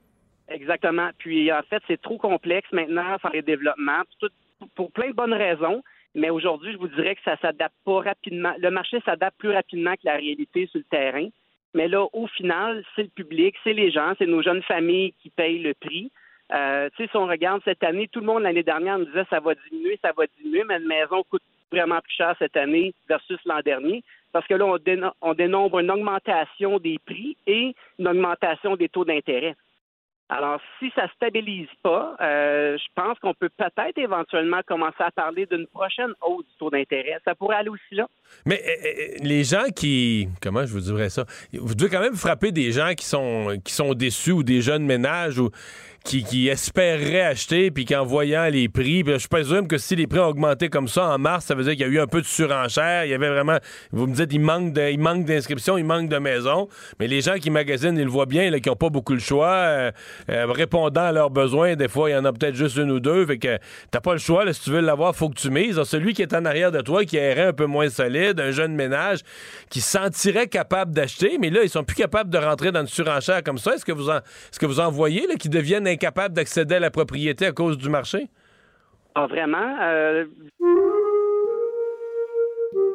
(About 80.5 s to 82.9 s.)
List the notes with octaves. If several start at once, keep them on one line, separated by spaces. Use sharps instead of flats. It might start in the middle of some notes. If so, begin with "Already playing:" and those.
F4
G4
G#4
G#4
A#4
A#4
A#4
G4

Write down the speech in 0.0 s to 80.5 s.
Exactement. Puis en fait, c'est trop complexe maintenant faire les développements pour plein de bonnes raisons. Mais aujourd'hui, je vous dirais que ça s'adapte pas rapidement. Le marché s'adapte plus rapidement que la réalité sur le terrain. Mais là, au final, c'est le public, c'est les gens, c'est nos jeunes familles qui payent le prix. Euh, tu sais, si on regarde cette année, tout le monde l'année dernière nous disait ça va diminuer, ça va diminuer, mais une maison coûte vraiment plus cher cette année versus l'an dernier. Parce que là, on, on dénombre une augmentation des prix et une augmentation des taux d'intérêt. Alors, si ça stabilise pas, euh, je pense qu'on peut peut-être éventuellement commencer à parler d'une prochaine hausse du taux d'intérêt. Ça pourrait aller aussi là. Mais euh, euh, les gens qui. Comment je vous dirais ça? Vous devez quand même frapper des gens qui sont, qui sont déçus ou des jeunes ménages ou qui, qui espéreraient acheter puis qu'en voyant les prix, puis je présume que si les prix ont augmenté comme ça en mars, ça veut dire qu'il y a eu un peu de surenchère. Il y avait vraiment. Vous me dites, il manque de- il manque d'inscriptions, il manque de maisons. Mais les gens qui magasinent, ils le voient bien, là, qui n'ont pas beaucoup le choix, euh, répondant à leurs besoins, des fois, il y en a peut-être juste une ou deux. Fait que t'as pas le choix, si tu veux l'avoir, faut que tu mises. Celui qui est en arrière de toi, qui errait un peu moins solide, un jeune ménage, qui se sentirait capable d'acheter, mais là, ils sont plus capables de rentrer dans une surenchère comme ça. Est-ce que vous en, est-ce que vous en voyez, là, qui deviennent incapables d'accéder à la propriété à cause du marché? Ah, vraiment? Euh,